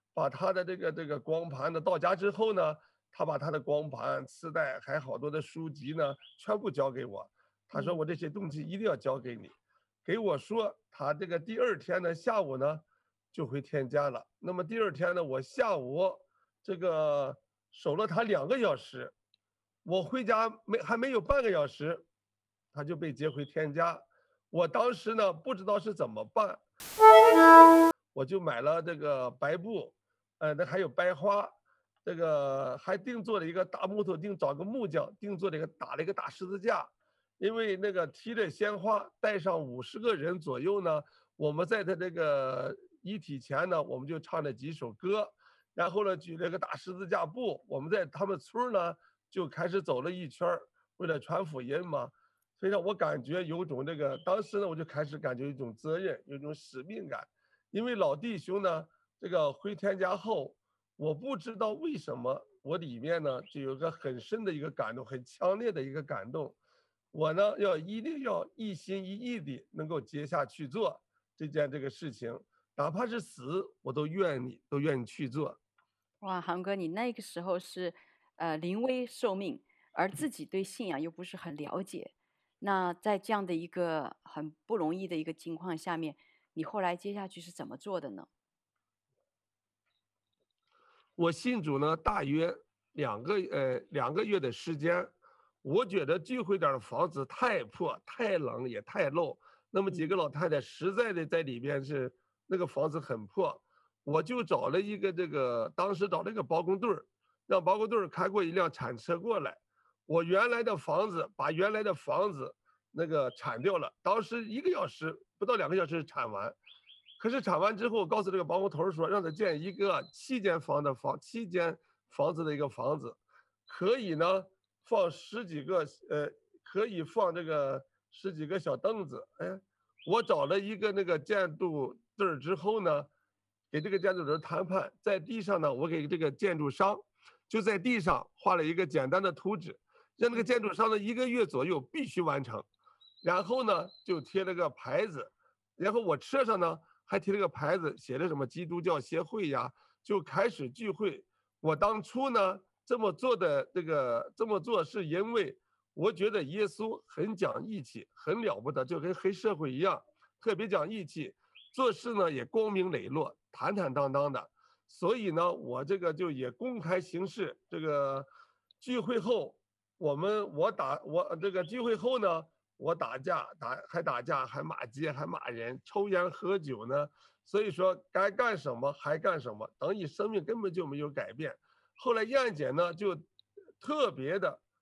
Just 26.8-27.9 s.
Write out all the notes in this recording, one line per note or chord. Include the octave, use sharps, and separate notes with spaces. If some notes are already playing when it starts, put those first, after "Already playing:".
A4
E5
A#4
E4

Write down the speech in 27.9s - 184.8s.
我就买了这个白布，呃，那还有白花，这个还定做了一个大木头定，找个木匠定做了一个打了一个大十字架，因为那个提着鲜花带上五十个人左右呢，我们在他这个遗体前呢，我们就唱了几首歌，然后呢举了个大十字架布，我们在他们村呢就开始走了一圈，为了传福音嘛。所以说我感觉有种这个，当时呢，我就开始感觉一种责任，有一种使命感。因为老弟兄呢，这个回天家后，我不知道为什么我里面呢就有个很深的一个感动，很强烈的一个感动。我呢要一定要一心一意的能够接下去做这件这个事情，哪怕是死，我都愿意都愿意去做。哇，航哥，你那个时候是呃临危受命，而自己对信仰又不是很了解。那在这样的一个很不容易的一个情况下面，你后来接下去是怎么做的呢？我信主呢，大约两个呃两个月的时间，我觉得聚会点的房子太破、太冷也太漏，那么几个老太太实在的在里边是那个房子很破，我就找了一个这个当时找了一个包工队儿，让包工队儿开过一辆铲车过来。我原来的房子，把原来的房子那个铲掉了，当时一个小时不到两个小时铲完，可是铲完之后，告诉这个包工头说，让他建一个七间房的房，七间房子的一个房子，可以呢放十几个，呃，可以放这个十几个小凳子。哎，我找了一个那个建筑队之后呢，给这个建筑人谈判，在地上呢，我给这个建筑商就在地上画了一个简单的图纸。让那个建筑商呢一个月左右必须完成，然后呢就贴了个牌子，然后我车上呢还贴了个牌子，写的什么基督教协会呀，就开始聚会。我当初呢这么做的这个这么做是因为我觉得耶稣很讲义气，很了不得，就跟黑社会一样，特别讲义气，做事呢也光明磊落，坦坦荡荡的。所以呢我这个就也公开行事，这个聚会后。我们我打我这个聚会后呢，我打架打还打架还骂街还骂人抽烟喝酒呢，所以说该干什么还干什么，等你生命根本就没有改变。后来燕姐呢就特别的